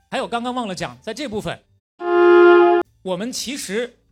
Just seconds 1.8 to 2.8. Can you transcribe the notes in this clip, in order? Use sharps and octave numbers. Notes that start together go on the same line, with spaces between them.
F4 G#4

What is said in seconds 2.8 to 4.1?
我们其实